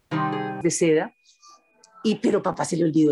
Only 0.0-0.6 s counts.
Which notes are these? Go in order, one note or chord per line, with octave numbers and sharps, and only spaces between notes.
C3 D#3 G3 C4 D#4
G#4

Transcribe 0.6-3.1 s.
de seda. Y, pero papá se le olvidó